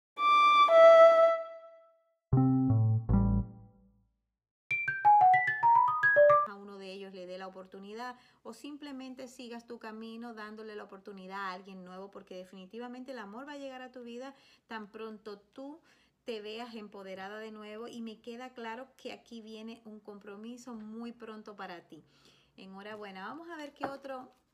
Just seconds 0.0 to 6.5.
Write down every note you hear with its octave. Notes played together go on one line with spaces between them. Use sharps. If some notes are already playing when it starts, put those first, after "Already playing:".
D6
E5
C3 C4
A2
A1 G3
D7
G6
G#5
F#5
B6
A6
A#5
B5
D#6
G#6
D5
D6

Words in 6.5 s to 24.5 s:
a uno de ellos le dé la oportunidad, o simplemente sigas tu camino dándole la oportunidad a alguien nuevo, porque definitivamente el amor va a llegar a tu vida tan pronto tú te veas empoderada de nuevo y me queda claro que aquí viene un compromiso muy pronto para ti. Enhorabuena, vamos a ver qué otro